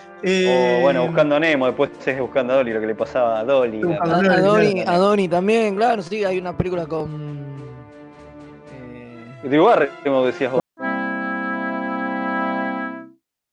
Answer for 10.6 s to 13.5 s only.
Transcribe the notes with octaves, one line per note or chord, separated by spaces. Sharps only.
C3 G3 A#3 C4 E4